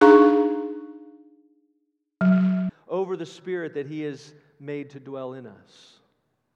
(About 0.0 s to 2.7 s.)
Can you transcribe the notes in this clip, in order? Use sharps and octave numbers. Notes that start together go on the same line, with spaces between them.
D4 D#4 G#4 F5 A#5 C#6
F#3